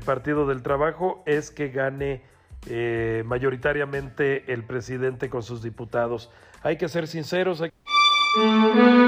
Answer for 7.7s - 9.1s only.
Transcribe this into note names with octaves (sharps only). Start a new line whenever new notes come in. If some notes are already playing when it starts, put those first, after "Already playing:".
D6
A3
B3